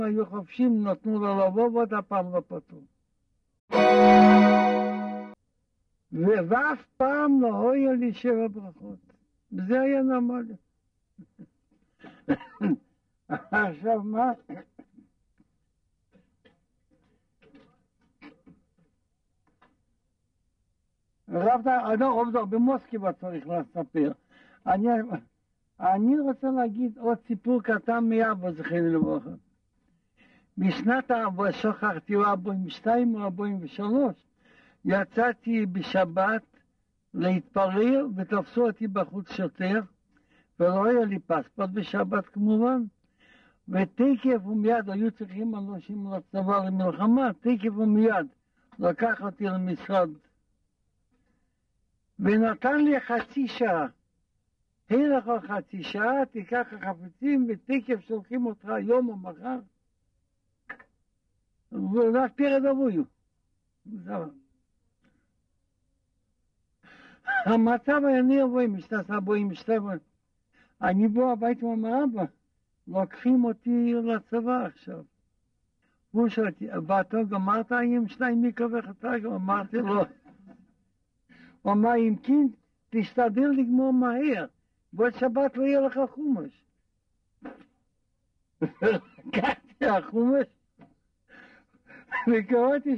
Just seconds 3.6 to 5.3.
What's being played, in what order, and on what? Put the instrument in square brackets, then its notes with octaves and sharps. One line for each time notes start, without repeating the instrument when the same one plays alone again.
[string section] G#3 D#4 F#4 B4 F#5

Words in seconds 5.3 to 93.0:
ואף פעם לא היה לי שבע ברכות. וזה היה נורמלי. עכשיו מה? רב לא, עובדו, במוסקבה צריך לספר. אני, אני רוצה להגיד עוד סיפור קטן מאבא זכרנו לברכה. בשנת ארבע, שכחתי, או ארבעים ושתיים או ארבעים ושלוש, יצאתי בשבת להתפרר ותפסו אותי בחוץ שוטר, ולא היה לי פספורט בשבת כמובן, ותקף ומיד היו צריכים אנשים לצבא למלחמה, תקף ומיד לקח אותי למשרד ונתן לי חצי שעה. אין לך חצי שעה, תיקח החפצים ותקף שולחים אותך היום או מחר. ורק פרד אבויו. המצב היה ניר בוי, משתסה בוי, משתבוי. אני בוא הביתה ואומר, אבא, לוקחים אותי לצבא עכשיו. הוא שואל אותי, ואתה גמרת עם שניים מקווה חתק? אמרתי לו, הוא אמר, אם כן, תשתדל לגמור מהר, בעוד שבת לא יהיה לך חומש. לקחתי החומש וקראתי